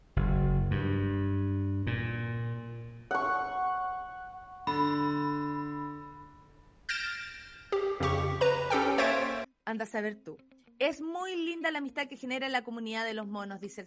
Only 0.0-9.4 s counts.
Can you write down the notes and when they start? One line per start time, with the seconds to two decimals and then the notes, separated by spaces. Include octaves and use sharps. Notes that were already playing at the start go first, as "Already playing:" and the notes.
0.16 F#1
0.71 G2
1.87 A#2
3.11 F#5 C#6
4.67 D3 B5
6.89 F6 G6 A6 A#6 D7 E7
7.72 G4
8.00 F2 C#3 G4 C#6
8.41 B4 A#5
8.70 C#4 G4 A4 G5
8.98 A#3 C5 C#5 E5 A6 D7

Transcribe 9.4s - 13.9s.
Anda a saber tú. Es muy linda la amistad que genera en la comunidad de los monos, dice el